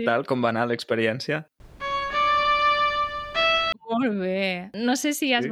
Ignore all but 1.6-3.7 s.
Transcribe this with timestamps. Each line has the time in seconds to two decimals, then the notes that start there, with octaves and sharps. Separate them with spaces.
1.81 C#5
2.12 D5
3.35 E5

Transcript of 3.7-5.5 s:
Molt bé. No sé si has sí.